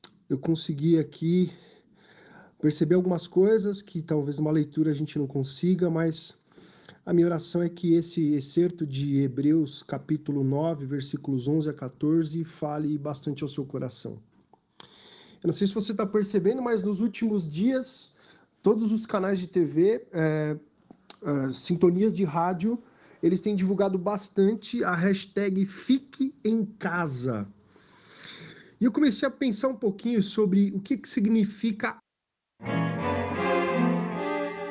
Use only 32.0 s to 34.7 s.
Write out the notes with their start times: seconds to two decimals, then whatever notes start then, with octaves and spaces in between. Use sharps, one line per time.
32.63 A#2 E3 G#3 C#4
32.99 F#2 C#3 A#3 B3 D4 B4
33.36 F#3 C#4 F4 G4 G#4 C5
33.73 F3 A3 B3
34.14 D4 G4 G#4